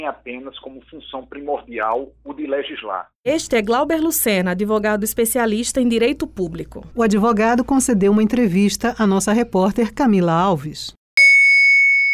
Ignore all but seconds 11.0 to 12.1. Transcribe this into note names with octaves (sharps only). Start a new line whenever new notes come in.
C#7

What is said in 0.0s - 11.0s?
apenas como função primordial o de legislar. Este é Glauber Lucena, advogado especialista em direito público. O advogado concedeu uma entrevista à nossa repórter Camila Alves.